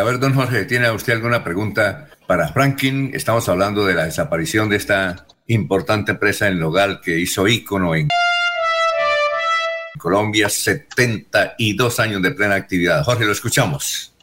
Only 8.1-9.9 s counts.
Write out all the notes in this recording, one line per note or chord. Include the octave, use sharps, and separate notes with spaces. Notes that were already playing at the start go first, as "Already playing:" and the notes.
Already playing: F5
E5
D5
E5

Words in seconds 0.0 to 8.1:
A ver, don Jorge, ¿tiene usted alguna pregunta para Franklin? Estamos hablando de la desaparición de esta importante empresa en Logal que hizo ícono en